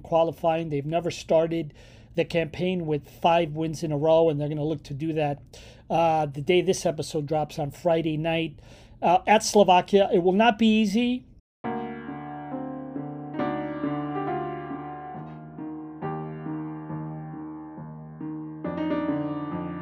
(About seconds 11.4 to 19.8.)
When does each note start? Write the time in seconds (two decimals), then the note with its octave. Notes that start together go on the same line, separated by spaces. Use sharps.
11.64 D2 A#3
12.08 D3
12.52 D2 C4
12.96 D3
13.34 D#4
13.39 D2 D4
13.83 D3
14.15 G4
14.27 D2 F4
14.71 D3
15.14 D#2
15.58 D#3
16.02 D#2 G4
16.46 D#3
16.89 D#2
17.33 D#3
17.77 D#2
18.20 D#3
18.64 F2 D4
18.77 D#4
18.90 D4
19.08 D3
19.51 F2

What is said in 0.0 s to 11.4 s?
qualifying. They've never started the campaign with five wins in a row, and they're going to look to do that uh, the day this episode drops on Friday night uh, at Slovakia. It will not be easy.